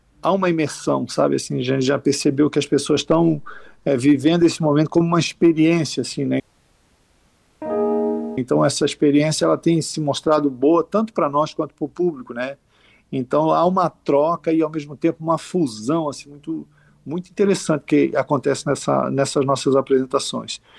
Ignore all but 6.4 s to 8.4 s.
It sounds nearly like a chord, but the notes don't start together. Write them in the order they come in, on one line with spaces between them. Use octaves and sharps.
D#4 A#3 G#4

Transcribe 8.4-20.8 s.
Então essa experiência ela tem se mostrado boa tanto para nós quanto para o público, né? Então há uma troca e ao mesmo tempo uma fusão, assim, muito muito interessante que acontece nessa, nessas nossas apresentações.